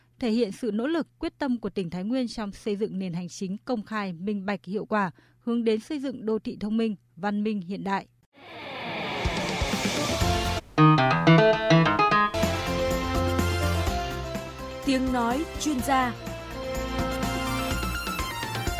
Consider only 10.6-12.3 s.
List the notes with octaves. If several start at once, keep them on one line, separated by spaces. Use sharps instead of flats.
D#3
C3
E2
E3
A3
A3
E3
G#2
G#4
G#3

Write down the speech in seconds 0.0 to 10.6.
thể hiện sự nỗ lực quyết tâm của tỉnh Thái Nguyên trong xây dựng nền hành chính công khai, minh bạch, hiệu quả, hướng đến xây dựng đô thị thông minh, văn minh hiện đại.